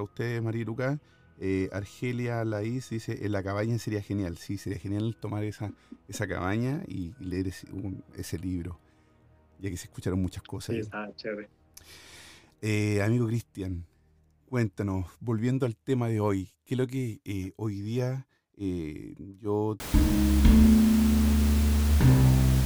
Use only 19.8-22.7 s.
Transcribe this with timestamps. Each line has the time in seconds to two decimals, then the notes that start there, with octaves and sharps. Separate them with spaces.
19.94 C#2 D#4
20.45 D2 B3
22.01 C2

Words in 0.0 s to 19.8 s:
ustedes, Mari Lucas. Eh, Argelia Laís dice, en la cabaña sería genial, sí, sería genial tomar esa, esa cabaña y, leer ese, libro, ya que se escucharon muchas cosas. Está chévere. Eh, amigo Cristian, cuéntanos, volviendo al tema de hoy, ¿qué es lo que eh, hoy día eh, yo